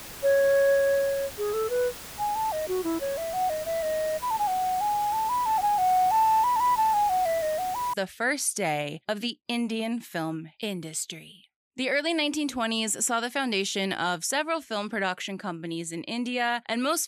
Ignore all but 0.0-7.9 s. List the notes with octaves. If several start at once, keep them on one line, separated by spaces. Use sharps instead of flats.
C#5
G#4
A4
B4
G#5
A5
D#5
F#4
E4
C#5
E5
F#5
D#5
E5
D#5
B5
A5
G#5
F#5
G#5
A5
B5
A5
F#5
G#5
F#5
A5
B5
A5
B5
A5
G#5
F#5
E5
D#5
F#5
B5